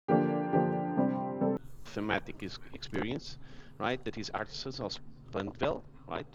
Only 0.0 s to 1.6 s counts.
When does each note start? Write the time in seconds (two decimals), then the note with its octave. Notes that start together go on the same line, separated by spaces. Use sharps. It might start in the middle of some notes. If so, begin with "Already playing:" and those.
0.08 D3 F3 A#3 D4 G4
0.53 D3 F3 A#3 D4 G4
0.97 C3 G3 C4
1.41 C3 G3 C4 A4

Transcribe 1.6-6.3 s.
thematic is- experience, right? That is Artisans of Splendent Vale, right?